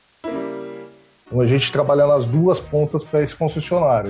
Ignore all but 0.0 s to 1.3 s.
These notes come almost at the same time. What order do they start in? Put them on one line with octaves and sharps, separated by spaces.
E4 A#3 C#3 G3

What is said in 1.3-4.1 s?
Então a gente trabalha nas duas pontas para esse concessionário.